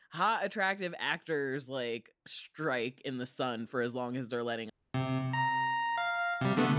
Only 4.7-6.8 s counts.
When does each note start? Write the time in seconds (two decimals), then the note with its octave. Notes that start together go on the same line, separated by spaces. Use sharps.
4.94 C3
5.33 A#5
5.98 F5
6.41 C3 G3
6.57 D3 A3 B3